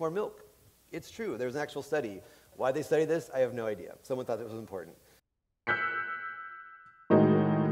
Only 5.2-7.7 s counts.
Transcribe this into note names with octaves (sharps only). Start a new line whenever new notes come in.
E6 F#6 G6 B6 C#7
A2 D#3 G#3 D#4 F#4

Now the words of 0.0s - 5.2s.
more milk? It's true. There's an actual study. Why they study this, I have no idea. Someone thought it was important.